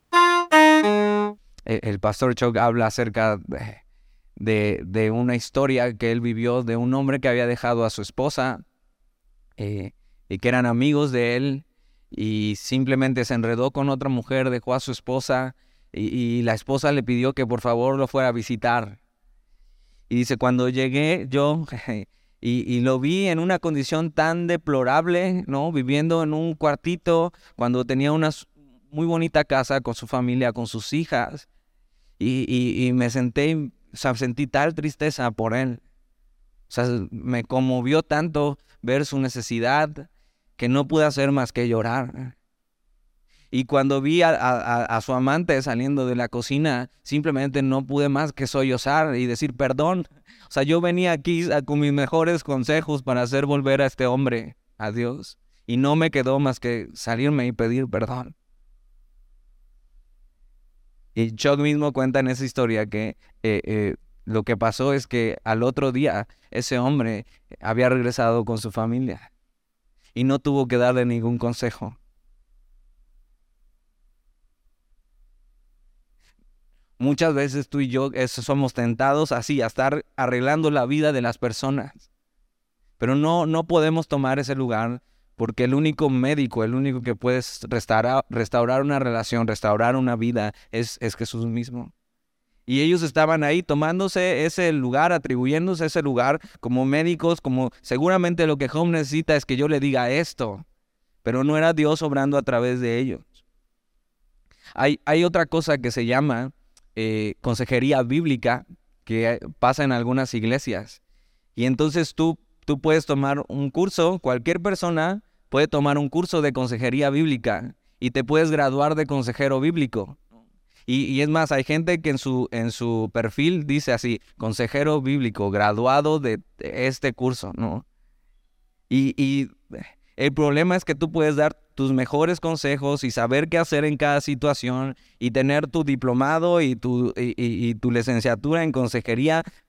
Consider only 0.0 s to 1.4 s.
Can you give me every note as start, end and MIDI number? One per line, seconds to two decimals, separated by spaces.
0.13 0.39 65
0.51 0.77 63
0.83 1.25 56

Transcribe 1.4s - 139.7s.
eh, el pastor Chuck habla acerca de, de, una historia que él vivió de un hombre que había dejado a su esposa eh, y que eran amigos de él y simplemente se enredó con otra mujer, dejó a su esposa y la esposa le pidió que por favor lo fuera a visitar y dice, cuando llegué yo y, lo vi en una condición tan deplorable, ¿no? Viviendo en un cuartito, cuando tenía una muy bonita casa con su familia, con sus hijas. Y, me senté, o sea, sentí tal tristeza por él. O sea, me conmovió tanto ver su necesidad que no pude hacer más que llorar. Y cuando vi a, su amante saliendo de la cocina, simplemente no pude más que sollozar y decir perdón. O sea, yo venía aquí con mis mejores consejos para hacer volver a este hombre a Dios. Y no me quedó más que salirme y pedir perdón. Y Chuck mismo cuenta en esa historia que eh, eh, lo que pasó es que al otro día ese hombre había regresado con su familia y no tuvo que darle ningún consejo. Muchas veces tú y yo somos tentados así, a estar arreglando la vida de las personas. Pero no, no podemos tomar ese lugar porque el único médico, el único que puede restaurar, una relación, restaurar una vida, es, es Jesús mismo. Y ellos estaban ahí tomándose ese lugar, atribuyéndose ese lugar como médicos, como seguramente lo que Job necesita es que yo le diga esto, pero no era Dios obrando a través de ellos. Hay, hay otra cosa que se llama eh, consejería bíblica que pasa en algunas iglesias. Y entonces tú, tú puedes tomar un curso, cualquier persona puede tomar un curso de consejería bíblica y te puedes graduar de consejero bíblico. Y, es más, hay gente que en su, en su perfil dice así, consejero bíblico, graduado de este curso, ¿no? Y, y el problema es que tú puedes dar tus mejores consejos y saber qué hacer en cada situación y tener tu diplomado y tu, y, tu licenciatura en consejería,